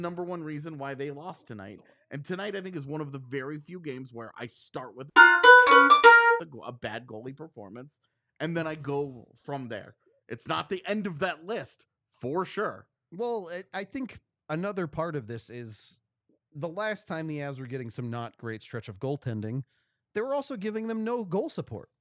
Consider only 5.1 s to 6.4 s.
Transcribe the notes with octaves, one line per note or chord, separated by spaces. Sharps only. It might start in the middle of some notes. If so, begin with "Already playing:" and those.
F4 A#5 F#6
B4
C#4 B4
D6
A#4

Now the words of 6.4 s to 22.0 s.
a, a bad goalie performance and then I go from there. It's not the end of that list for sure. well. It, I think another part of this is the last time the Avs were getting some not great stretch of goaltending, they were also giving them no goal support.